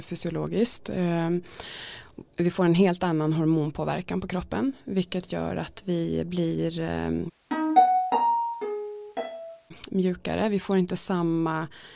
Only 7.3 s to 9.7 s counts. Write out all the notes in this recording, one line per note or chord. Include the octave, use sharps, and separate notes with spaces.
D#4
F#5
A#5
G#4
E5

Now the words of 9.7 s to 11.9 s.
mjukare. Vi får inte samma